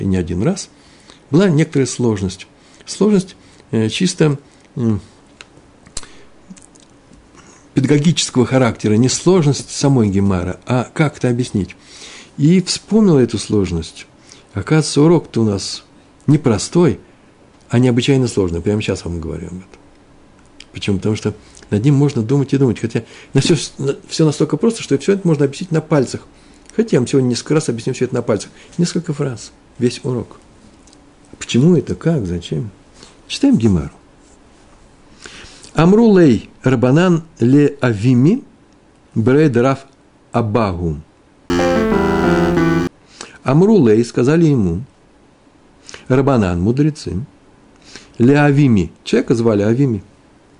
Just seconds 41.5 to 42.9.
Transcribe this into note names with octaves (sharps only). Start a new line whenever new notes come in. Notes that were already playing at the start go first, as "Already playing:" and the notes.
Already playing: F2
C4
A3
E2 G3
F3
F2 E3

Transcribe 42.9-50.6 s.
Амрулей сказали ему, Рабанан, мудрецы, ле Авими, человека звали Авими.